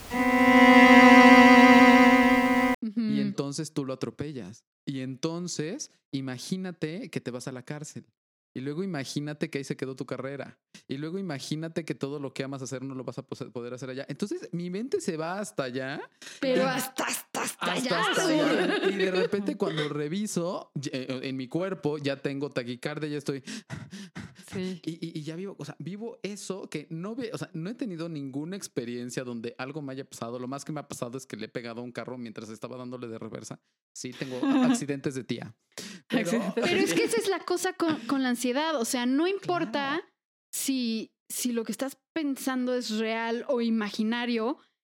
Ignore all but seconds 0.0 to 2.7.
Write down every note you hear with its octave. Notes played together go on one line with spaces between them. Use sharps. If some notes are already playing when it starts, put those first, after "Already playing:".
B3 C4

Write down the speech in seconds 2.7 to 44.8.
Y entonces tú lo atropellas. Y entonces imagínate que te vas a la cárcel. Y luego imagínate que ahí se quedó tu carrera. Y luego imagínate que todo lo que amas hacer no lo vas a poder hacer allá. Entonces mi mente se va hasta allá. Pero hasta, hasta, hasta, hasta, allá. hasta sí. allá. Y de repente cuando reviso eh, en mi cuerpo ya tengo taquicardia, ya estoy... Sí. Y, y- y ya vivo, o sea, vivo eso que no ve, o sea, no he tenido ninguna experiencia donde algo me haya pasado. Lo más que me ha pasado es que le he pegado a un carro mientras estaba dándole de reversa. Sí, tengo accidentes de tía. Pero, es que esa es la cosa con, con la ansiedad. O sea, no importa Claro. si, si lo que estás pensando es real o imaginario,